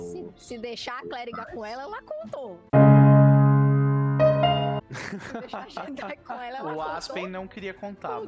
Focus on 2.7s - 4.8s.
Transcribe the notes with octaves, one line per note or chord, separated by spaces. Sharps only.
C#3 G#3 D#5
D#5
F5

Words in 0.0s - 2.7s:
Se, se deixar a clériga com ela, ela contou.